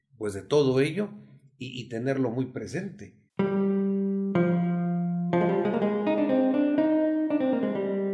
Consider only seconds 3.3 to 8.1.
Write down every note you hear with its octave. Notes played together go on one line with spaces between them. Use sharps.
G3
F3
F3
G#3
G3
G#3
A#3
G#3
D#4
D4
C4
D4
D#4
D4
C4
A#3
G#3
G3